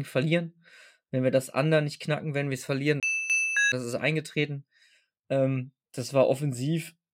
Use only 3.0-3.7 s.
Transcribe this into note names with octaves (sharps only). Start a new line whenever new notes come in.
E7
E7
G#6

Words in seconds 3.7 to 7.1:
Das ist eingetreten. Ähm, das war offensiv